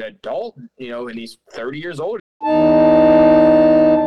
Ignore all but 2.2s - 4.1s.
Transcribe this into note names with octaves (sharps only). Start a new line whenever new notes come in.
E2 D#4 A5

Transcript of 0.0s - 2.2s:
adult you know and he's 30 years old